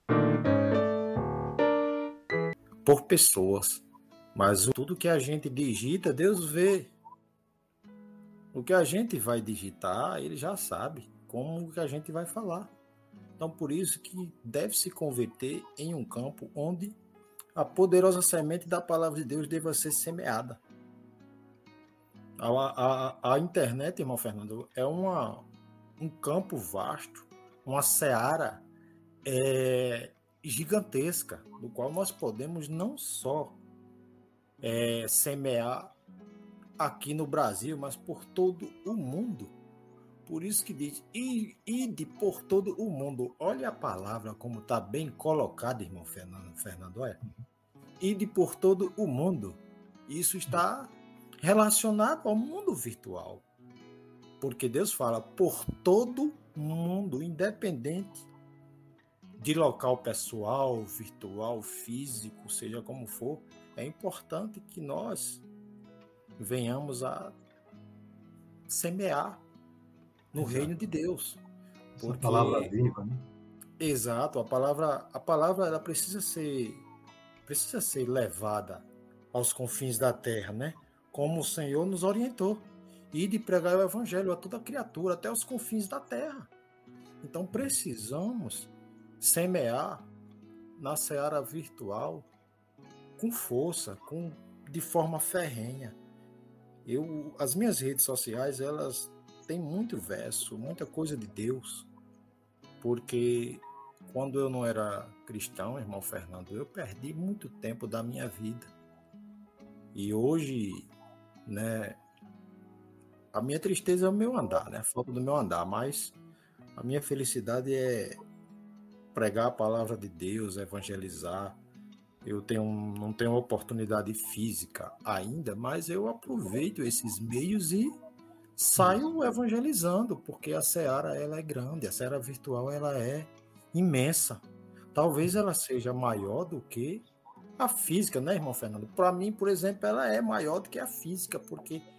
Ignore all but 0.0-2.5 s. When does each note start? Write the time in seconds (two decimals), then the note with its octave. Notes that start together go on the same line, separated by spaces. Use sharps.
0.09 A#2 D3 D#3 A3 A#3 D4
0.44 G#2 C#4 D#4
0.72 A3 D5
1.16 D1
1.59 D4 A#4 D5
2.30 E3 G#4 B6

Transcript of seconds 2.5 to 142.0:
por pessoas, mas tudo que a gente digita, Deus vê. O que a gente vai digitar, ele já sabe como que a gente vai falar. Então, por isso que deve se converter em um campo onde a poderosa semente da palavra de Deus deva ser semeada. A, a, a internet, irmão Fernando, é uma, um campo vasto, uma seara é, gigantesca, do qual nós podemos não só é, semear aqui no Brasil, mas por todo o mundo. Por isso que diz, ide por todo o mundo. Olha a palavra como está bem colocada, irmão Fernando, Fernando é. Ide por todo o mundo. Isso está relacionado ao mundo virtual. Porque Deus fala por todo mundo, independente de local pessoal, virtual, físico, seja como for, é importante que nós venhamos a semear no Exato. reino de Deus. Porque... Essa palavra viva, né? Exato, a palavra, a palavra ela precisa ser precisa ser levada aos confins da terra, né? Como o Senhor nos orientou, e de pregar o evangelho a toda criatura, até os confins da terra. Então precisamos semear na seara virtual com força, com de forma ferrenha. Eu, as minhas redes sociais, elas têm muito verso, muita coisa de Deus, porque quando eu não era cristão, irmão Fernando, eu perdi muito tempo da minha vida. E hoje, né, a minha tristeza é o meu andar, né, a falta do meu andar, mas a minha felicidade é pregar a palavra de Deus, evangelizar. Eu tenho, não tenho oportunidade física ainda, mas eu aproveito esses meios e saio evangelizando, porque a seara ela é grande, a seara virtual ela é imensa. Talvez ela seja maior do que a física, né, irmão Fernando? Para mim, por exemplo, ela é maior do que a física, porque